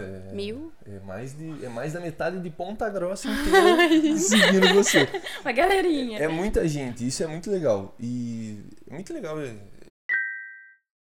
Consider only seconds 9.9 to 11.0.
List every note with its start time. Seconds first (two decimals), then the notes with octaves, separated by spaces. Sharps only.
10.09 G6 A#6 B6